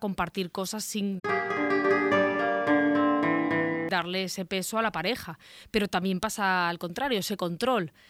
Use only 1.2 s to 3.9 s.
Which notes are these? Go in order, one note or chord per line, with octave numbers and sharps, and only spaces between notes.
A#3 G4 G#4
G#4
D3
G4
D4 G4
G#4
G3 D5
A#3
D3
C4
E3
E3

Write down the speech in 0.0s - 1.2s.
compartir cosas sin